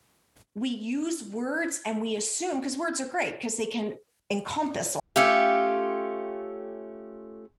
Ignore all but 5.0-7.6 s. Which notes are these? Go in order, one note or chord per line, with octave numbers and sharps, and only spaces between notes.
A3 C#4 F4 G4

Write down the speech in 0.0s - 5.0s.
we use words and we assume because words are great because they can encompass a